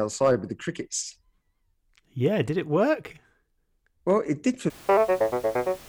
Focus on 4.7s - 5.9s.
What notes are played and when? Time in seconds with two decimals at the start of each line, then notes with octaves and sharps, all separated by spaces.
4.89 G3
4.98 A3
5.09 F#3
5.21 A2
5.32 B2
5.44 A2
5.55 B2
5.66 F#3